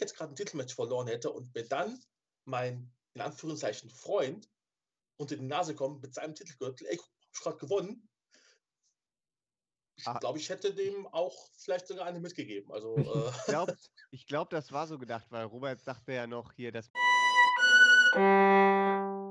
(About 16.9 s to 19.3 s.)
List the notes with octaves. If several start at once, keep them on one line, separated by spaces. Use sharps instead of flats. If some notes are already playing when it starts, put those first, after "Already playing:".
B5
F#6
G3